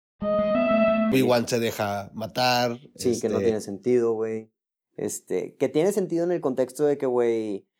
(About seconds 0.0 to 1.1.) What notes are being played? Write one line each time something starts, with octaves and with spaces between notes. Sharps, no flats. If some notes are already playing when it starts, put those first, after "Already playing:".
G#3 D#5
G#3
B3 E5
A3
A3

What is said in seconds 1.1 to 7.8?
Obi-Wan se deja matar. Sí, que no este tiene sentido, güey. Este. Que tiene sentido en el contexto de que, güey.